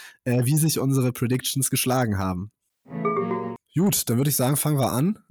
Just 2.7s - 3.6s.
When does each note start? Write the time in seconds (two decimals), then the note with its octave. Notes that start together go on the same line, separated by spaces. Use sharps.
2.88 E2 C#3 E3 A3
3.05 G#4
3.15 A#2 F#3 A#3 G4
3.31 F#4